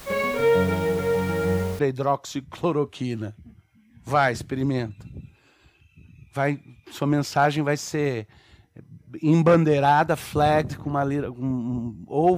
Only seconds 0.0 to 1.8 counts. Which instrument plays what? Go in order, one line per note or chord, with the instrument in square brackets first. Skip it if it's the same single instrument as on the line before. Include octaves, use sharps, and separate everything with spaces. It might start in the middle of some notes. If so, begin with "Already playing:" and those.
[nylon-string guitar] G#3 [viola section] C#5
[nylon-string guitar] B3
[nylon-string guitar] C#3 [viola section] A#4
[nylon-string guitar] F#2
[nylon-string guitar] E3 [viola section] A#4
[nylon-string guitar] F#2
[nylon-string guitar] C#3 [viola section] A#4
[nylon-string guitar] F#2
E3
F#2
G#3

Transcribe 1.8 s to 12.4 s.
da hidroxicloroquina. Vai, experimenta. Vai, sua mensagem vai ser embandeirada, flagged, com uma um, ou